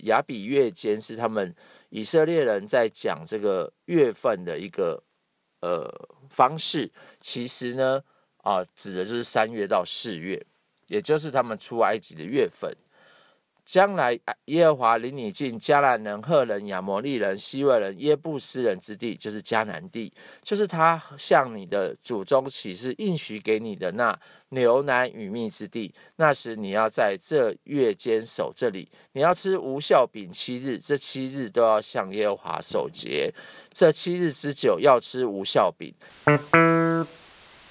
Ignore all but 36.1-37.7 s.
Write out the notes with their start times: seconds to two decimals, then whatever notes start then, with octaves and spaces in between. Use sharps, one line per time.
36.27 D3
36.53 E3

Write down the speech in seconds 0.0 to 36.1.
亚比月间是他们以色列人在讲这个月份的一个呃方式。其实呢，啊，指的就是三月到四月，也就是他们出埃及的月份。”将来耶和华领你进迦南人、赫人、亚摩利人、希未人、耶布斯人之地，就是迦南地，就是他向你的祖宗起誓应许给你的那牛奶与蜜之地。那时你要在这月间守这里，你要吃无效饼七日，这七日都要向耶和华守节。这七日之久要吃无效饼，